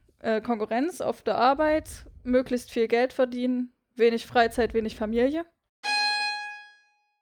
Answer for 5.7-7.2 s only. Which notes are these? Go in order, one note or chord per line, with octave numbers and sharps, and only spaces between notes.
G#5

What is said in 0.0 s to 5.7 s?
äh, Konkurrenz auf der Arbeit, möglichst viel Geld verdienen, wenig Freizeit, wenig Familie.